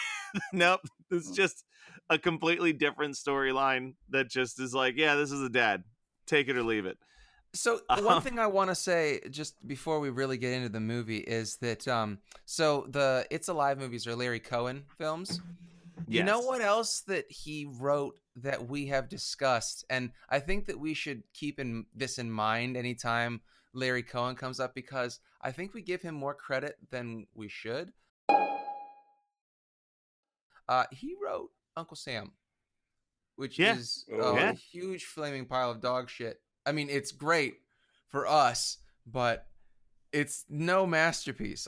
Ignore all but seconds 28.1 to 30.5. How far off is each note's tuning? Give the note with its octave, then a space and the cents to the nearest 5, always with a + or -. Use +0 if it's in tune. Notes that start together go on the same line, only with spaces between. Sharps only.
G#5 -25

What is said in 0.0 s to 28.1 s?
Nope. It's mm. just a completely different storyline that just is like yeah this is a dad. Take it or leave it. So one um, thing I want to say just before we really get into the movie is that um so the It's Alive movies are Larry Cohen films. Yes. You know what else that he wrote that we have discussed, and I think that we should keep in this in mind anytime Larry Cohen comes up because I think we give him more credit than we should.